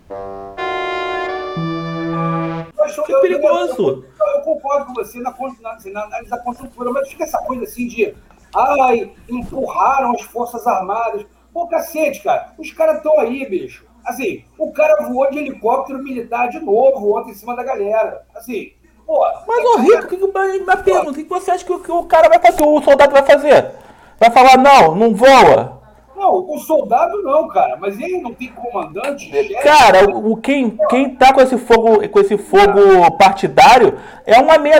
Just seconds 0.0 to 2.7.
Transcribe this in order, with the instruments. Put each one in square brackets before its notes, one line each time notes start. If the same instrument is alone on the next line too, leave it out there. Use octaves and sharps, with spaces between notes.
[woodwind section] G2
[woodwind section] D3 D#3 F#4 [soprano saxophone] F4
[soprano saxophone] D5
[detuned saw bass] E3
[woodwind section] C#4 G#5 D6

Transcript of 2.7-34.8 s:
É perigoso. Eu, concordo com você na, na, na análise da conjuntura, mas fica essa coisa assim de ai, empurraram as forças armadas. Pô, cacete, cara. Os caras estão aí, bicho. Assim, o cara voou de helicóptero militar de novo ontem em cima da galera. Assim, pô. Mas, ô Rico, que, que, uma pergunta: o que você acha que, que o cara vai fazer? O soldado vai fazer? Vai falar, não, não voa? Não, o soldado não, cara. Mas ele não tem comandante? Cara, o, quem, quem tá com esse fogo, com esse fogo partidário é uma meia